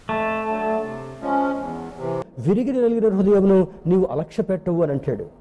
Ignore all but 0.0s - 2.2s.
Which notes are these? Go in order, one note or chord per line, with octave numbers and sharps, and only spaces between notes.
F2 A3
D3 F#3
C3
F3 G#3 C#4
E2
C3
E3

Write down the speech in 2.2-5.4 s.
విరిగి నలిగిన హృదయమును నీవు అలక్ష్య పెట్టవు అని అంటాడు.